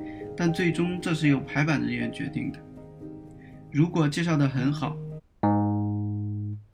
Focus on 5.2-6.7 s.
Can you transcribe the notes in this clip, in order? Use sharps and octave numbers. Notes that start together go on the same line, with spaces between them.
G#2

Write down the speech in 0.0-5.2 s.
但最终这是由排版人员决定的。如果介绍得很好，